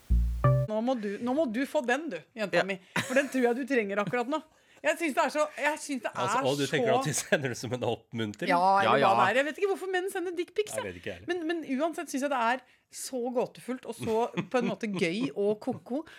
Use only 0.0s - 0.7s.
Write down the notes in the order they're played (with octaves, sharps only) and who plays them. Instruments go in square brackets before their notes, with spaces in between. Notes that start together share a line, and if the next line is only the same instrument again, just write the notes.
[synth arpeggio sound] A#1
C3 D5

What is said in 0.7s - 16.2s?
Nå må, du, nå må du få den, du, jenta Ja. mi. For den tror jeg du trenger akkurat nå. Jeg syns det er så Jeg synes det er Altså, og du tenker så at de sender det som en oppmuntring? ja, Ja, ja. det er. Jeg vet ikke hvorfor menn sender dickpics. Men, men uansett syns jeg det er så gåtefullt og så på en måte gøy og ko-ko